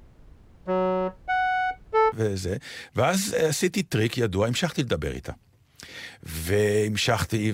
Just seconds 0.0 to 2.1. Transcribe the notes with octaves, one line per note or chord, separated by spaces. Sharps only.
F#3
F#5
A4